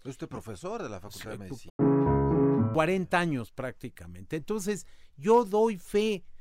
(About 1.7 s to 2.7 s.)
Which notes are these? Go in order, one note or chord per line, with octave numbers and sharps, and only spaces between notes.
C#3 E3
C#2
C#3 E3
A2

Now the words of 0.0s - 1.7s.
Estoy profesor de la Facultad de Medicina.